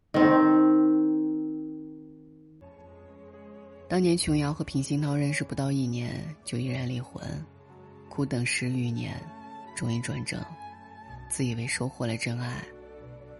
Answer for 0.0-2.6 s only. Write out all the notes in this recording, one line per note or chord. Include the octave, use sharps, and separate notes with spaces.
D#3 C4